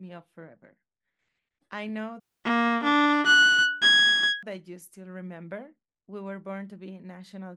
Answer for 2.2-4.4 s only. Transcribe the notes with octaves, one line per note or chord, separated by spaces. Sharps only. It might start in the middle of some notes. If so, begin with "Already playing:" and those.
A#3
D4
F#6
G#6